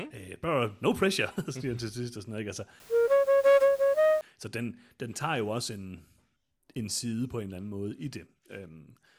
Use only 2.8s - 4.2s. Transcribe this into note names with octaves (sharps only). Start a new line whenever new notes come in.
A#4
C#5
C#5
C#5
C#5
C#5
D#5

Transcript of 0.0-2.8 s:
øh, bare, no pressure, siger han til sidst og sådan noget, ikke? Altså,